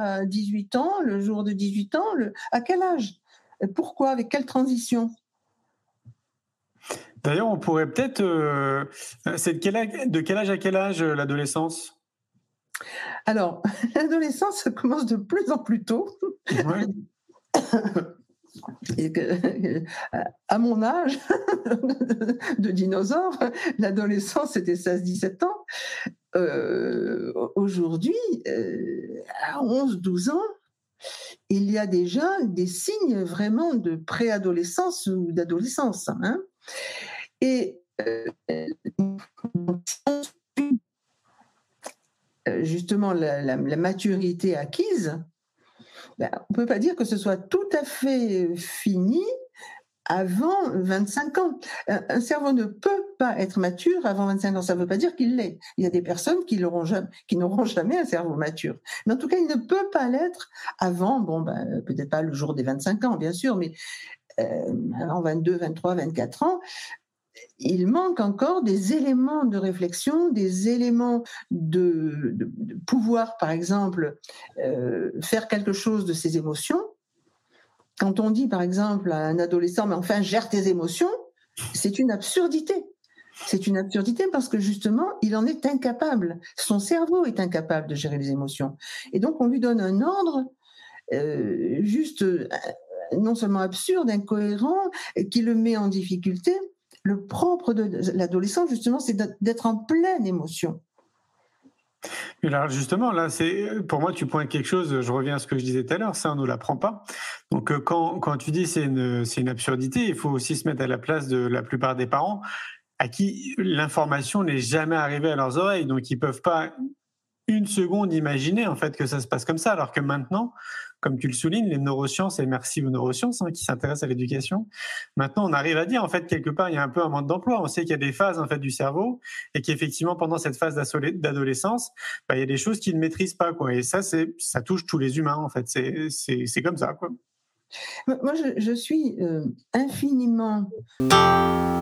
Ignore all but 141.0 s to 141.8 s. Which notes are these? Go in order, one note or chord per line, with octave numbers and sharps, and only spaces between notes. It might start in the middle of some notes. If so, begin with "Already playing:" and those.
Already playing: C3
F2 G4